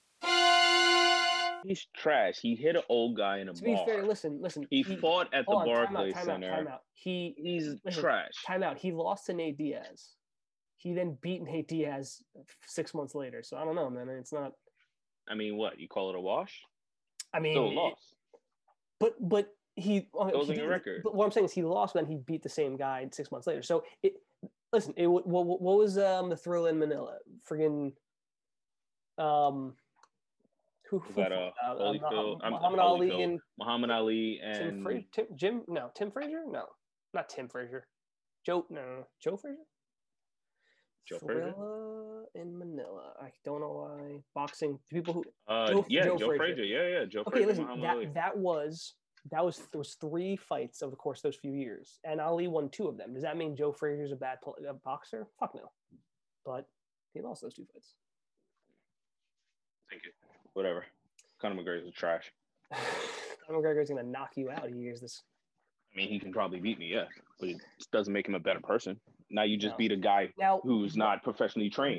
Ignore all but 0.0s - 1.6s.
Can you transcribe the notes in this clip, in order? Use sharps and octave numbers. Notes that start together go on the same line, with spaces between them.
F4 F5 F#5 F#6 C7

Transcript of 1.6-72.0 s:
He's trash. He hit an old guy in a To be bar. fair, listen, listen. he, fought at the hold on, time out, Barclays out, Center. time out. He He's Listen, trash. time out. He lost to Nate Diaz. He then beat Nate Diaz six months later. So I don't know, man. It's not. I mean, what you call it a wash? I mean, Still a loss. but but he. uh, Goes he did- record. But what I'm saying is he lost when he beat the same guy six months later. So it. Listen, it what, what, what was um the thrill in Manila? Friggin' um. Who, Was that uh, uh, Holyfield? I'm- Muhammad Holyfield. Ali and Muhammad Ali Tim, and Fra- Tim Jim no Tim Frazier no not Tim Frazier Joe no, no, no. Joe Frazier Joe Frazier? Thrilla in Manila I don't know why boxing people who uh, Joe- yeah, Joe Joe, Frazier. Frazier. Yeah, yeah, Joe okay Frazier. listen Muhammad Ali. that that was that was there was three fights over the course those few years and Ali won two of them does that mean Joe Frazier's a bad pl- a boxer fuck no but he lost those two fights Thank you. Whatever. Conor McGregor's trash. Conor McGregor's gonna knock you out he hears this I mean, he can probably beat me, yeah, but it doesn't make him a better person. Now you just No. beat a guy now who's not professionally trained.